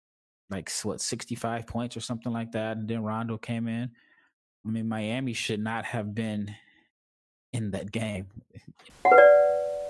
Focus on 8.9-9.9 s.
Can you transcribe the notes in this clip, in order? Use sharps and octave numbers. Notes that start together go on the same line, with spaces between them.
F#5
B4
D5